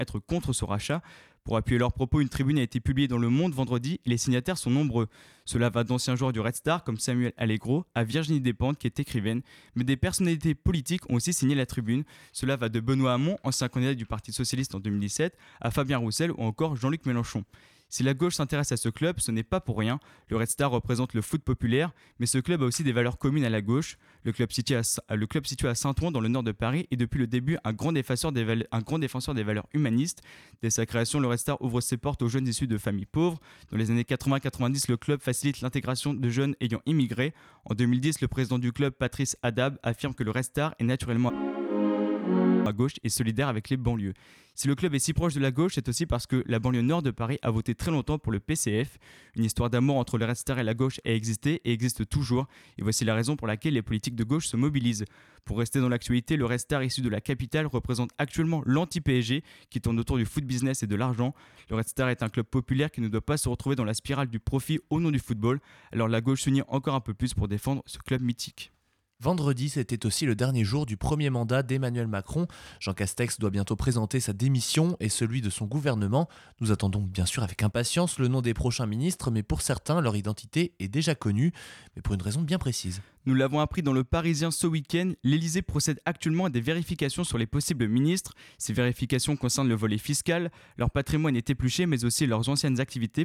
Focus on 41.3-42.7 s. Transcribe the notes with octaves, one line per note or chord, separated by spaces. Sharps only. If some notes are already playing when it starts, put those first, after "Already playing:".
Already playing: G#3 C#4 F4
G#3 C4 D#4 G#4
F#3 A#3 C#4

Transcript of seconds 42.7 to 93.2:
à gauche et solidaire avec les banlieues. Si le club est si proche de la gauche, c'est aussi parce que la banlieue nord de Paris a voté très longtemps pour le PCF. Une histoire d'amour entre le Red Star et la gauche a existé et existe toujours. Et voici la raison pour laquelle les politiques de gauche se mobilisent. Pour rester dans l'actualité, le Red Star issu de la capitale représente actuellement l'anti-PSG qui tourne autour du foot business et de l'argent. Le Red Star est un club populaire qui ne doit pas se retrouver dans la spirale du profit au nom du football. Alors la gauche s'unit encore un peu plus pour défendre ce club mythique. Vendredi, c'était aussi le dernier jour du premier mandat d'Emmanuel Macron. Jean Castex doit bientôt présenter sa démission et celui de son gouvernement. Nous attendons bien sûr avec impatience le nom des prochains ministres, mais pour certains, leur identité est déjà connue, mais pour une raison bien précise. Nous l'avons appris dans le Parisien ce week-end, l'Elysée procède actuellement à des vérifications sur les possibles ministres. Ces vérifications concernent le volet fiscal, leur patrimoine est épluché, mais aussi leurs anciennes activités